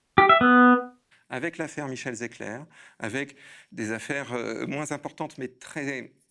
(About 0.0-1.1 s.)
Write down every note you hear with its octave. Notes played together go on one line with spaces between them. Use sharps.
G4
E5
B3